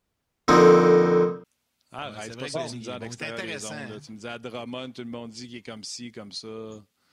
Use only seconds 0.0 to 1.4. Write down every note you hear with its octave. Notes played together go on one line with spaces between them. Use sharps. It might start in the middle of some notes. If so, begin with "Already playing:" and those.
F2 D3 A#3 C4 D#4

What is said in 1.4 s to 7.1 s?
Ah, c'est pas ça que tu me dis à intéressant. Tu me dis à Drummond, tout le monde dit qu'il est comme ci, comme ça.